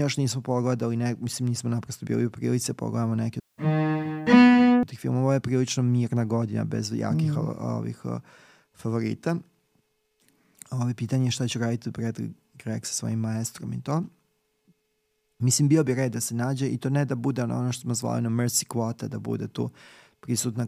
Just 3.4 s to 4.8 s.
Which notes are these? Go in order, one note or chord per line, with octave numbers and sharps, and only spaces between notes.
D#3
B3